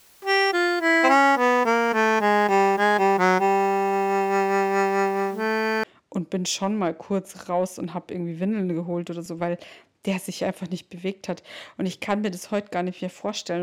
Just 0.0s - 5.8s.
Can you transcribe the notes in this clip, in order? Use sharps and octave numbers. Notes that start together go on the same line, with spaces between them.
G4
F4
E4
C4
C#4
B3
A#3
A3
G#3
G3
G#3
G3
F#3
G3
A3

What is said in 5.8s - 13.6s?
und bin schon mal kurz raus und habe irgendwie Windeln geholt oder so, weil der sich einfach nicht bewegt hat. Und ich kann mir das heute gar nicht mehr vorstellen.